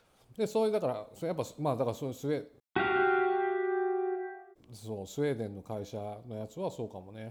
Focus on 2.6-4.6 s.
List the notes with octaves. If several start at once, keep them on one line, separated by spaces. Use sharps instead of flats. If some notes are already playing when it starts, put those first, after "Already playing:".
F#4 G4 F5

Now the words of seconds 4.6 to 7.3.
そうスウェーデンの会社のやつはそうかもね。